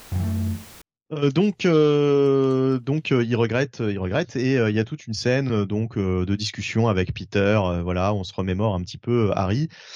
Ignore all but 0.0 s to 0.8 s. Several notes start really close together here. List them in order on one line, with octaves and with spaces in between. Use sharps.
F#2 D#3 E3 A3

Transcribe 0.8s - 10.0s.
Euh, donc, euh, donc euh, il regrette, il regrette, et il y a toute une scène donc de discussion avec Peter. voilà, on se remémore un petit peu Harry.